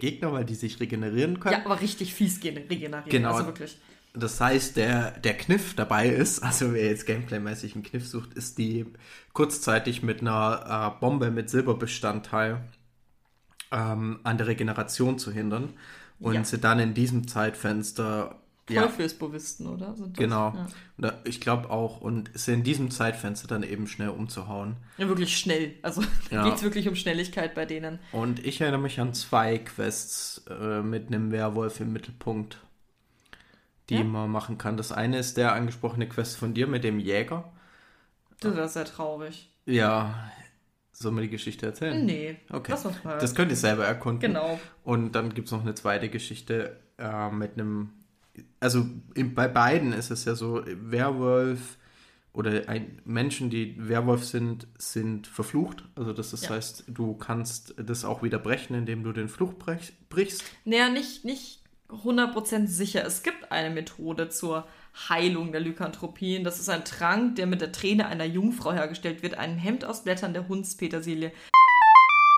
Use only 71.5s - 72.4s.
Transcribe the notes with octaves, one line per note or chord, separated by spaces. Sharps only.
C6
B5
A5
C6
D6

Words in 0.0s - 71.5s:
Gegner, weil die sich regenerieren können. Ja, aber richtig fies gen- regenerieren. Genau. Also wirklich. Das heißt, der, der Kniff dabei ist, also wer jetzt gameplaymäßig einen Kniff sucht, ist die kurzzeitig mit einer äh, Bombe mit Silberbestandteil ähm, an der Regeneration zu hindern und Ja. sie dann in diesem Zeitfenster ja, Teufelsbewussten, oder? Genau. Ja. Ich glaube auch und sie in diesem Zeitfenster dann eben schnell umzuhauen. ja, wirklich schnell. Also Ja. geht's wirklich um Schnelligkeit bei denen. Und ich erinnere mich an zwei Quests äh, mit einem Werwolf im Mittelpunkt, die Ja? man machen kann. Das eine ist der angesprochene Quest von dir mit dem Jäger. Das wäre sehr traurig. Ja, soll man die Geschichte erzählen? Nee, Okay. lass uns mal. Das könnt ihr selber erkunden. Genau. Und dann gibt's noch eine zweite Geschichte äh, mit einem, also bei beiden ist es ja so, Werwolf oder ein, Menschen, die Werwolf sind, sind verflucht. Also das, das Ja. heißt, du kannst das auch wieder brechen, indem du den Fluch brech, brichst. Naja, nicht, nicht 100% sicher. Es gibt eine Methode zur Heilung der Lykanthropien. Das ist ein Trank, der mit der Träne einer Jungfrau hergestellt wird, ein Hemd aus Blättern der Hundspetersilie